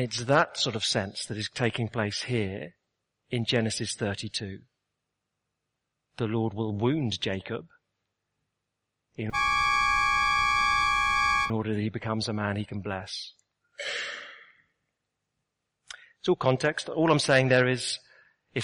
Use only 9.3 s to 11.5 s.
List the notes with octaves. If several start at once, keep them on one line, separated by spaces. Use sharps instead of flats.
G#5 C#6 D6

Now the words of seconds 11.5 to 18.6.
order that he becomes a man he can bless. It's all context. All I'm saying there is, if